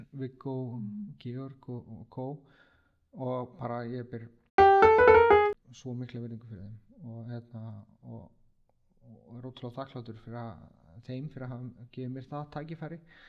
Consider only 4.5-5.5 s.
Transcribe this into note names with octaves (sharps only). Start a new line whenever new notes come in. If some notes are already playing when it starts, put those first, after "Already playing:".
G4
A4
B4
A4
A#4
G#4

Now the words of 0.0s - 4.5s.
Viggo, Georg og, og Kó og bara ég ber